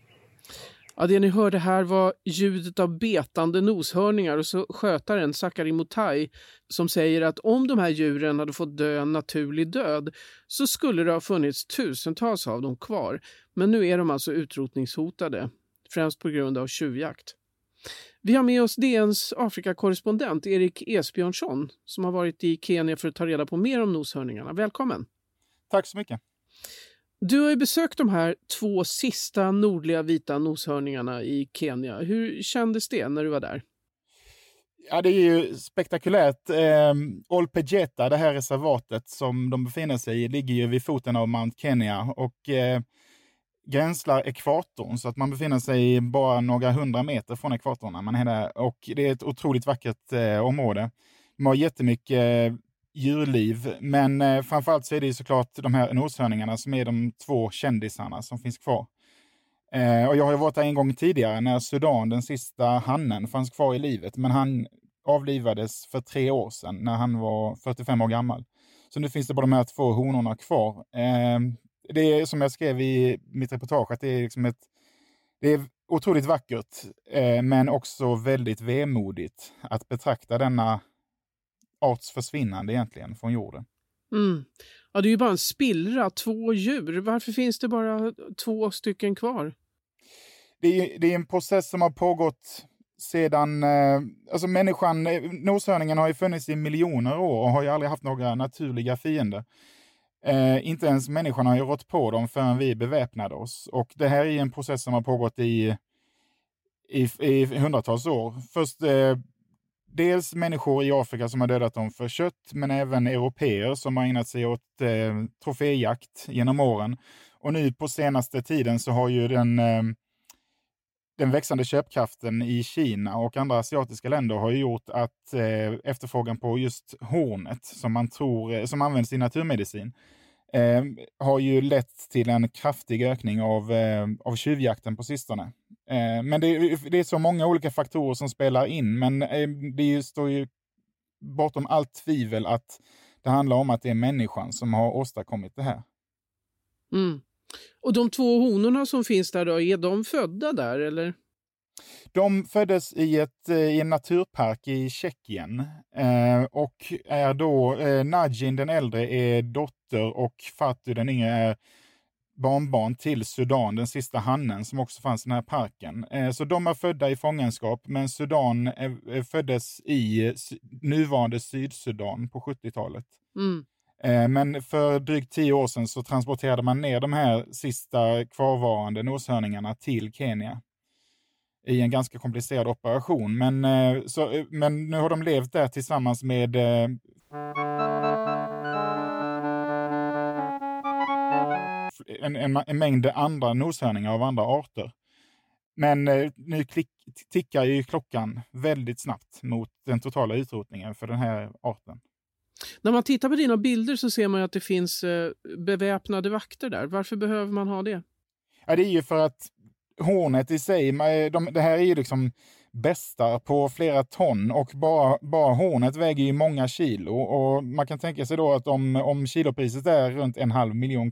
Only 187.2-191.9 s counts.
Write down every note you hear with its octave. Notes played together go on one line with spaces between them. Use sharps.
D3
D3 C#6
A3 E6
A3 E6
D3 E6
D3
F#6
G#3 E6
D4
D3
D4
D3
D4
D3
C#4
C#4
C#4 D6
B5
C#4 C#6
D3 A5
F#5
F#3 G#5